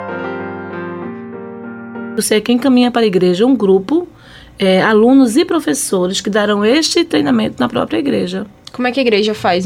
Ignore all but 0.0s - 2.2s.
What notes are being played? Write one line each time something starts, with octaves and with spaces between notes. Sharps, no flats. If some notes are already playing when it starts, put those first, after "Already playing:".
Already playing: G2 C5 F5
F3 C4 A#4
A#4
G4
G2 A#4
F3 C4
A#2 G4
G3 A#3
A#2 A#4
G3 A#3 A#4